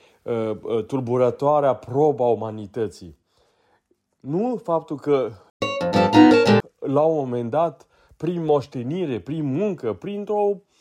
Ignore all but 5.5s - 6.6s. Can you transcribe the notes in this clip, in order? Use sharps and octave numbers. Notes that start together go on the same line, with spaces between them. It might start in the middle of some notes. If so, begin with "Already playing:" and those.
C#5
F2
G2 F3 C4 G4 A4 A5
D#2 B3 D#4 F4 A#5
A#4 C#5 A5
A#2 D3 G#3 G4 A4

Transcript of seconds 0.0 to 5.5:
uh, tulburătoarea proba umanității. Nu faptul că